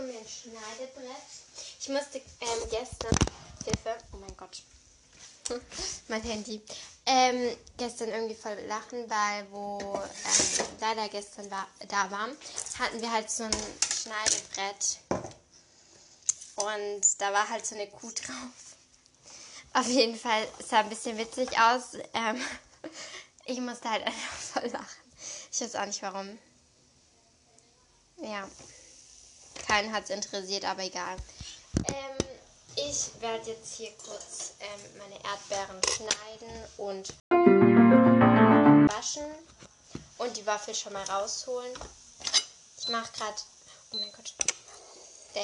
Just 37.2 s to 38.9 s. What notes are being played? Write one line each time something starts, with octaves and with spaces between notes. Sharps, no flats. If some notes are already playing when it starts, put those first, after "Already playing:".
F4
G3
A#2
A#3
C4
A#2
A#1
A3
D4
D3